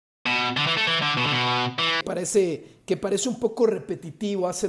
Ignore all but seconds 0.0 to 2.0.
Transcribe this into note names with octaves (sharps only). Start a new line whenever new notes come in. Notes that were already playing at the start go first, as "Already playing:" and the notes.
B2
D3
E3
A3
E3
D3
B2
D3
B2
E3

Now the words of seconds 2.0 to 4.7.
parece, que parece un poco repetitivo. Hace